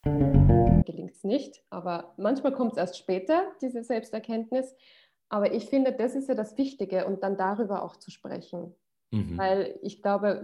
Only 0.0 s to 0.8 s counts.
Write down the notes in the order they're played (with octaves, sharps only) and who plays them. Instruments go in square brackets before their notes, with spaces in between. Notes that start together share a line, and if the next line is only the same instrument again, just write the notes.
[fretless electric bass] D3
C#3
F#1
A#2
E1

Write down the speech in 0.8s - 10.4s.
gelingt es nicht, aber manchmal kommt es erst später, diese Selbsterkenntnis. Aber ich finde, das ist ja das Wichtige und dann darüber auch zu sprechen. Mhm. Weil ich glaube,